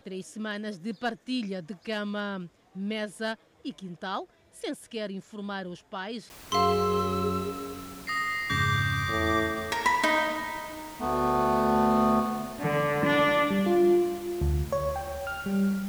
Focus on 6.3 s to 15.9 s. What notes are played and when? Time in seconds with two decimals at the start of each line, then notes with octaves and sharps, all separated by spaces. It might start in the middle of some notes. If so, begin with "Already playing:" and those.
6.52 F#2 G#4 F5 C6 E6
8.07 D#6 A#6 C7
8.50 F2 G#2 C#3 D6 G6 A#6
9.09 E2 A2
9.72 A#4
9.86 B5
10.03 D#4
11.00 D2 A3 B3
12.60 D3
13.05 D4
13.51 G3
13.66 F4
14.41 D2
14.72 C#5
14.96 G5
15.27 F6
15.46 G3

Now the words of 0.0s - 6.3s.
Três semanas de partilha de cama, mesa e quintal, sem sequer informar os pais